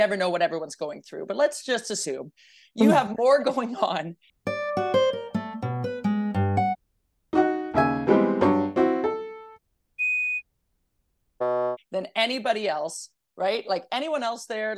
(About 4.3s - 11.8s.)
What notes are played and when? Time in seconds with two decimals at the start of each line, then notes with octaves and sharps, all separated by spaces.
4.47 D5
4.77 F#4
4.94 C5
5.13 A#4
5.34 A3
5.62 B2
5.84 B4
6.04 G#3
6.34 G2
6.57 F#5
7.33 D#4 F#4 F#5
7.74 D#2 C#3 E5 G#5
8.07 E3 G3 G#3 B3 C4 G4
8.41 G2 F#3 C#6
8.76 C4 E4 F#4
9.04 A4
9.99 D#7
11.40 B2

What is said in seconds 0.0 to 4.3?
never know what everyone's going through but let's just assume you mm. have more going on